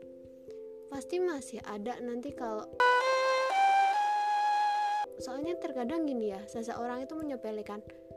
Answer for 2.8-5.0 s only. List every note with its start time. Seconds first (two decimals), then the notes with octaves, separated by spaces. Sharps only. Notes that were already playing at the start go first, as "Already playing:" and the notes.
Already playing: B4
3.03 C5
3.52 G5
4.00 G#5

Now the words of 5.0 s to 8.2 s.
soalnya terkadang gini ya seseorang itu menyepelekan